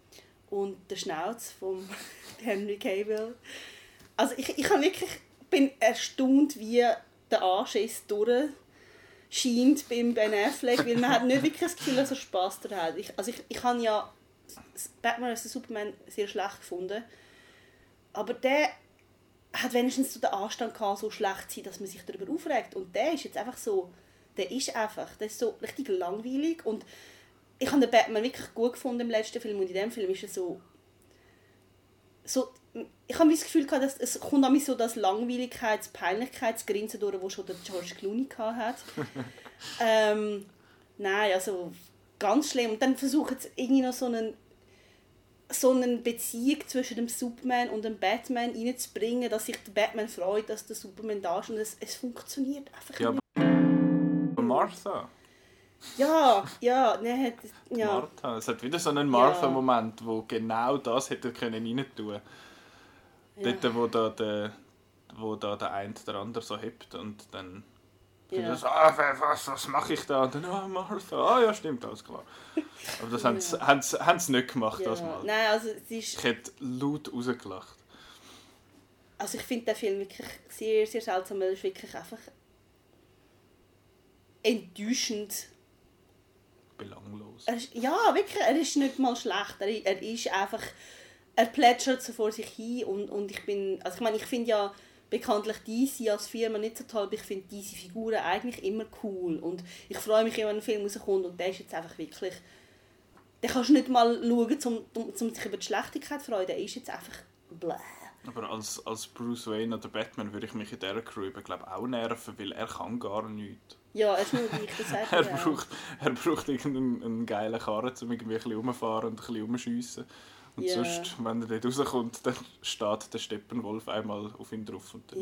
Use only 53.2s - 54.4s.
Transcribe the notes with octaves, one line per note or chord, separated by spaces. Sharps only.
D3 E3 F3 B3 C4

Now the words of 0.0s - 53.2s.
und der Schnauz von Henry Cavill. Also ich, ich wirklich, bin erstaunt, wie der Anschiss durchscheint beim Ben Affleck, weil man hat nicht wirklich das Gefühl, dass er Spass daran hat. Ich, also ich, ich habe ja Batman vs. Superman sehr schlecht gefunden, aber der hat wenigstens so den Anstand gehabt, so schlecht zu sein, dass man sich darüber aufregt. Und der ist jetzt einfach so der ist einfach, der ist so richtig langweilig und ich habe den Batman wirklich gut gefunden im letzten Film und in dem Film ist er so so ich habe das Gefühl gehabt, dass es kommt an so das Langweiligkeits-, Peinlichkeitsgrinsen durch, wo schon der George Clooney hat. ähm, nein, also ganz schlimm. Und dann versuchen sie irgendwie noch so einen so eine Beziehung zwischen dem Superman und dem Batman reinzubringen, dass sich der Batman freut, dass der Superman da ist und es, es funktioniert einfach Ja, nicht.